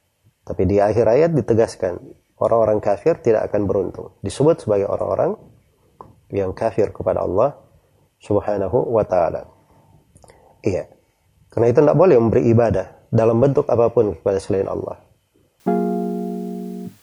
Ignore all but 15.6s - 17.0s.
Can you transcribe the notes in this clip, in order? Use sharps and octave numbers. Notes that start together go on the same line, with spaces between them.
F#3 A#3 F4 G#4 F5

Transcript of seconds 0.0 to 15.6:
Tapi di akhir ayat ditegaskan orang-orang kafir tidak akan beruntung. Disebut sebagai orang-orang yang kafir kepada Allah Subhanahu wa taala. Iya. Karena itu tidak boleh memberi ibadah dalam bentuk apa pun kepada selain Allah.